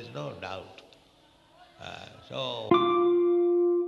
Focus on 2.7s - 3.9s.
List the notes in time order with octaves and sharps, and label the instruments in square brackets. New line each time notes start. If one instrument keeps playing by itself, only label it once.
[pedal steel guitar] F4 D6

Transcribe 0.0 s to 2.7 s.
is no doubt. Uh, so